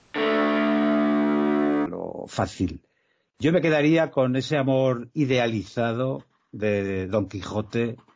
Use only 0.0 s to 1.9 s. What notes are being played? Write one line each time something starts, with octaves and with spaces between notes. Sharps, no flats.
D3 A3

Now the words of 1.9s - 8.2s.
lo fácil. Yo me quedaría con ese amor idealizado de Don Quijote